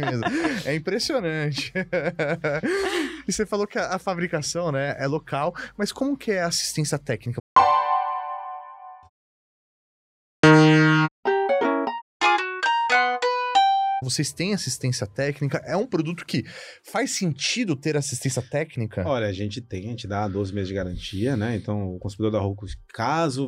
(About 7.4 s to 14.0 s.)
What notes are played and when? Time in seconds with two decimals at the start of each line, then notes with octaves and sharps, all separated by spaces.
7.56 D5 F#5 G5 A5 B5 C6
10.43 D#3
11.25 G4 A#5
11.49 C#5 F#5
11.61 C#4 E4 F4 A#4
11.87 A#5
12.21 F4 G#4 G#5 D6
12.38 F#4
12.63 A#5 G6
12.90 B3 F#5 C6
13.22 B4
13.55 G5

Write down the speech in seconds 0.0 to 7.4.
mesmo. É impressionante. e você falou que a, a fabricação, né, é local, mas como que é a assistência técnica?